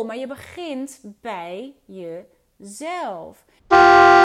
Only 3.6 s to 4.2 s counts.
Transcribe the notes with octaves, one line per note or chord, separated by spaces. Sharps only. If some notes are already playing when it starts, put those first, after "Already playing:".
F4 G4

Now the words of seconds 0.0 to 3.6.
Maar je begint bij jezelf.